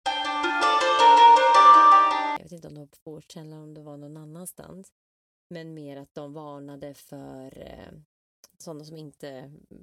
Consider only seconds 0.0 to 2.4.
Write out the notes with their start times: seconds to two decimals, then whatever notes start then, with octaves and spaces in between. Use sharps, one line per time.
0.06 D4 G5
0.25 D4
0.43 F4
0.61 A4 D5
0.80 A4 C5
0.99 D4 A#4
1.17 D4 A#4
1.36 D4 C5
1.54 G4 D5
1.74 D#4
1.92 G4
2.11 D4